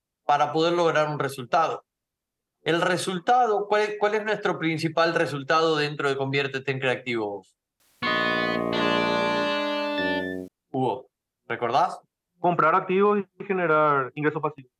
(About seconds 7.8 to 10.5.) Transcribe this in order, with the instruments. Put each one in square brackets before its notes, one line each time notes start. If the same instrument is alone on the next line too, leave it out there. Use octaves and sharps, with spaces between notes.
[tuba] A#1 [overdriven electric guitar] B3 [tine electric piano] D#5 C6 C#6
[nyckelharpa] G#3 D5 [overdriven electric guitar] D4
[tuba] F#2 [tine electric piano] A6